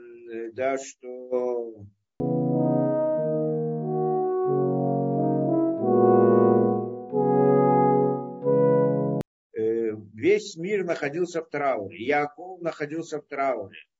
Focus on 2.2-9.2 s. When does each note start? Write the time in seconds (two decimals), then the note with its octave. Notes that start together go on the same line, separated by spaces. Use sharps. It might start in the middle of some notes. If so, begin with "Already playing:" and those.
Already playing: C#3 E3 B3
2.48 D#4
3.15 D#3 A#3
3.80 F#4
4.47 C#3 F#3 A#3
5.13 D#4
5.46 E4
5.78 A#2 G#3 B3 F#4
7.11 C#3 F#3 B3 G#4
8.43 C#3 E3 G#3 B4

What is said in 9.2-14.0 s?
э, весь мир находился в трауре. Яков находился в трауре.